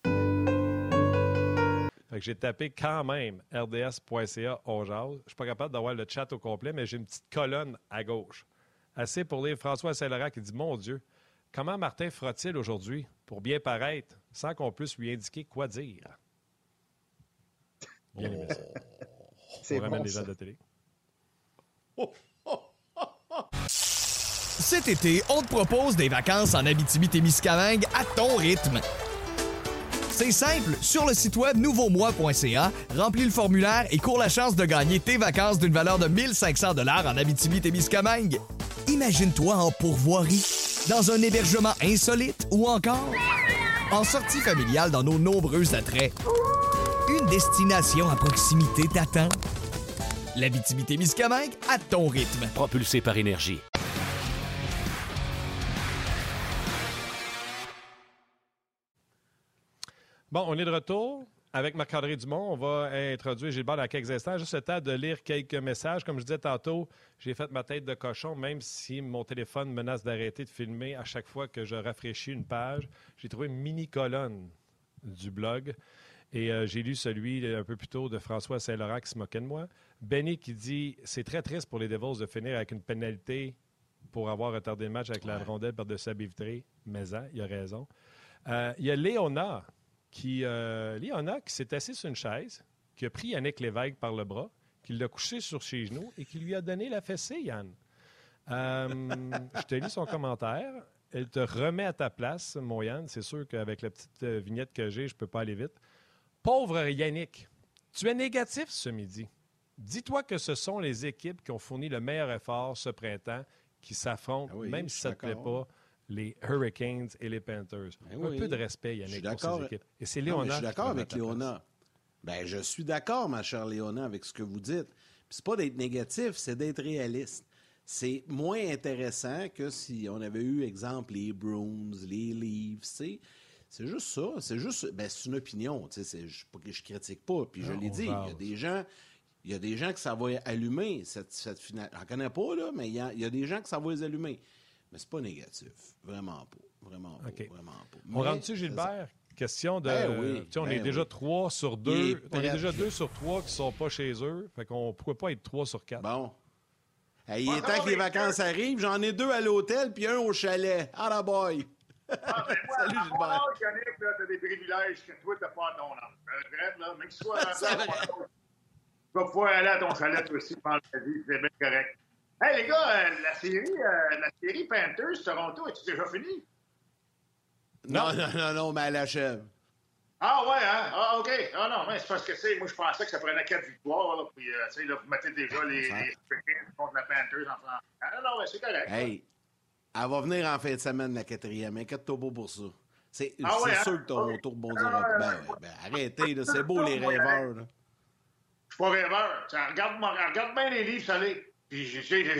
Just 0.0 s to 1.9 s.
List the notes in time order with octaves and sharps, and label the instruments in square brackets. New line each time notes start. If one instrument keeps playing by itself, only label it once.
[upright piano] G1 G2 D3 [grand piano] B4
[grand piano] C5
[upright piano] G1 G2 D3 [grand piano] C#5
[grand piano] B4
B4
A#4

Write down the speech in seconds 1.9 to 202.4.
Fait que j'ai tapé quand même rds.ca au Je suis pas capable d'avoir le chat au complet, mais j'ai une petite colonne à gauche. Assez pour lire François Saint-Laurent qui dit Mon Dieu, comment Martin fera-t-il aujourd'hui pour bien paraître sans qu'on puisse lui indiquer quoi dire? Bien aimé ça. C'est bon, les gens de la télé. Cet été, on te propose des vacances en Abitibi-Témiscamingue à ton rythme. C'est simple, sur le site web nouveaumois.ca, remplis le formulaire et cours la chance de gagner tes vacances d'une valeur de 1500 dollars en Abitibi-Témiscamingue. Imagine-toi en pourvoirie, dans un hébergement insolite ou encore en sortie familiale dans nos nombreux attraits une destination à proximité t'attend. La Miscamingue à ton rythme. Propulsé par énergie. Bon, on est de retour avec Marc-André Dumont. On va introduire Gilbert dans quelques instants. Juste le temps de lire quelques messages. Comme je disais tantôt, j'ai fait ma tête de cochon, même si mon téléphone menace d'arrêter de filmer à chaque fois que je rafraîchis une page. J'ai trouvé une mini-colonne du blog. Et euh, j'ai lu celui un peu plus tôt de François Saint-Laurent qui se moquait de moi. Benny qui dit C'est très triste pour les Devils de finir avec une pénalité pour avoir retardé le match avec la rondelle par-dessus la vitrée. Mais hein, il a raison. Euh, il y a Léona qui, euh, Léona qui s'est assis sur une chaise, qui a pris Yannick Lévesque par le bras, qui l'a couché sur ses genoux et qui lui a donné la fessée, Yann. je te lis son commentaire. Elle te remet à ta place, mon Yann. C'est sûr qu'avec la petite vignette que j'ai, je ne peux pas aller vite. Pauvre Yannick, tu es négatif ce midi. Dis-toi que ce sont les équipes qui ont fourni le meilleur effort ce printemps qui s'affrontent, ah même si ça ne te plaît pas, les Hurricanes et les Panthers. Ben un peu de respect, Yannick, pour ces équipes. Et c'est Léona. je suis d'accord avec Léona. Ben, je suis d'accord, ma chère Léona, avec ce que vous dites. Ce n'est pas d'être négatif, c'est d'être réaliste. C'est moins intéressant que si on avait eu, exemple, les Bruins, les Leafs, c'est juste ça. C'est juste. Ben, c'est une opinion. Tu sais, je, je critique pas. Puis je l'ai dit, il y a des gens. Il y a des gens que ça va allumer, cette, cette finale. J'en connais pas, là, mais il y, y, a, des gens que ça va les allumer. Mais c'est pas négatif. Vraiment pas. Vraiment pas. Vraiment pas. on rentre-tu, Gilbert? Question de. Ben oui, tu sais, on ben est déjà trois sur deux. On est déjà deux sur trois qui sont pas chez eux. Fait qu'on pourrait pas être trois sur quatre? Bon. il est temps que les vacances arrivent. J'en ai deux à l'hôtel puis un au chalet. Ah, boy! Ah, ben moi, Salut, Gilbert. Yannick, t'as des privilèges que toi, t'as pas à ton âge. Regrette, là, même si tu vas pouvoir aller à ton chalet, toi aussi, pendant la vie, c'est bien correct. Hey, les gars, euh, la série, euh, la série Panthers Toronto, est-tu déjà fini? Non, non, non, non, mais elle achève. Ah ouais, hein? Ah, OK. Ah non, mais c'est parce que, c'est, moi, je pensais que ça prenait quatre victoires, là, puis, euh, tu sais, là, vous mettez déjà les, les contre la Panthers en France. Ah non, non, mais c'est correct. Hey, elle va venir en fin de semaine, la quatrième. Inquiète-toi pas pour ça. C'est ah ouais, sûr hein? que Toronto rebondira. Ah, ben, ben, arrêtez, c'est beau les rêveurs. Là. Je suis pas rêveur. Regarde, regarde bien les livres salés.